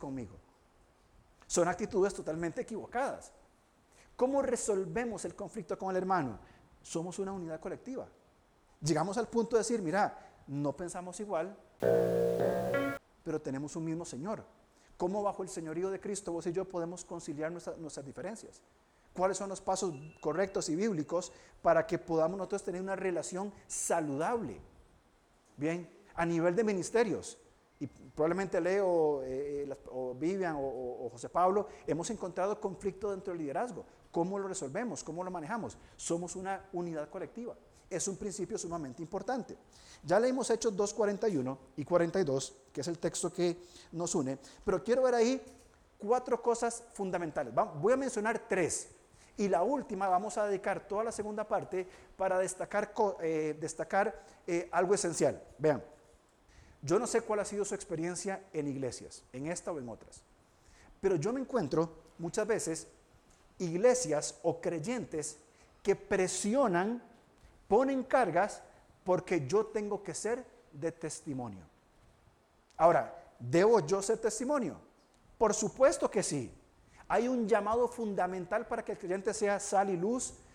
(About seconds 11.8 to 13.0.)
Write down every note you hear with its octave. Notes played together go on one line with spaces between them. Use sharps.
A#1
B1
C#4